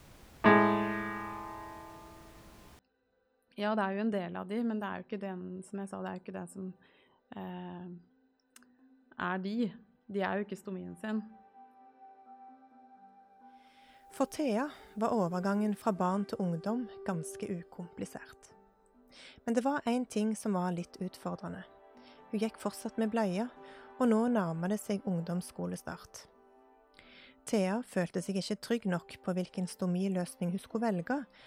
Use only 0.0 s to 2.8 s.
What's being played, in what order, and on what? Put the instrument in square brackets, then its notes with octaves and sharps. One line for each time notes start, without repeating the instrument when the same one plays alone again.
[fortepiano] A2 G#3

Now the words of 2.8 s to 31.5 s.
ja, det er jo en del av de, men det er jo ikke den, som jeg sa, det er jo ikke det som eh, er de. De er jo ikke stomien sin. For Thea var overgangen fra barn til ungdom ganske ukomplisert. Men det var én ting som var litt utfordrende. Hun gikk fortsatt med bleie, og nå nærmer det seg ungdomsskolestart. Thea følte seg ikke trygg nok på hvilken stomiløsning hun skulle velge,